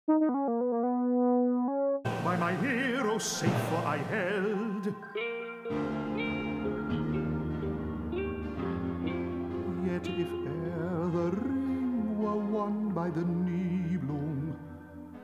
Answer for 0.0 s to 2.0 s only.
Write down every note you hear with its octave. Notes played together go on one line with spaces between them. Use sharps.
D#4
D#4
B3
C#4
A#3
B3
A#3
B3
C#4